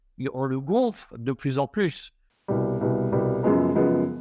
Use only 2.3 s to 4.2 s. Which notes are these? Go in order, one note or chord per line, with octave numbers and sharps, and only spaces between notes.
C2 B2 G3
C2 B2 G3
C2 B2 G3
F#2 C#3 F3 G#3 B3
F#2 C#3 F3 G#3 B3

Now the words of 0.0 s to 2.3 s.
on le gonfle de plus en plus.